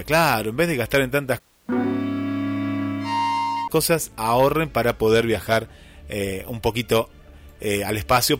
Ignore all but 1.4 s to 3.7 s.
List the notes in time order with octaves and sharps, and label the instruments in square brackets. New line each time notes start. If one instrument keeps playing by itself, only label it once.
[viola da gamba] G#2 C#4 E4 [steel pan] B3 F#4
[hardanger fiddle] A#5 C6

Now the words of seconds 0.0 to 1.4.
claro, en vez de gastar en tantas